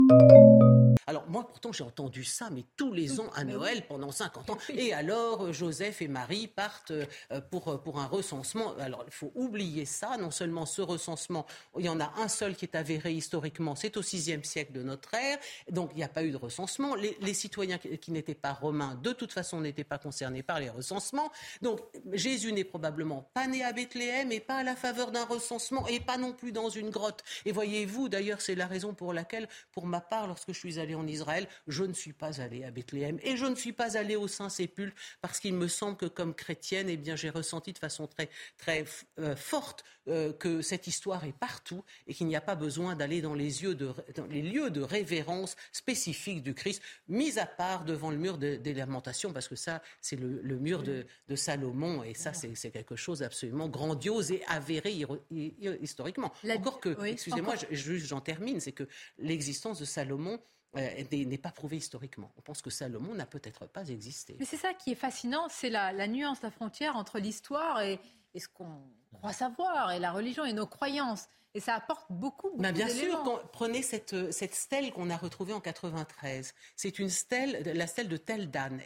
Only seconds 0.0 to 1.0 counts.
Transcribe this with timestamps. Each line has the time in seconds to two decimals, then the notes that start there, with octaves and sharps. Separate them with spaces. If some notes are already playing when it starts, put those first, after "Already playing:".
Already playing: C4
0.10 B2 D#5
0.20 D5
0.30 C#5 D#5
0.35 A3
0.61 B2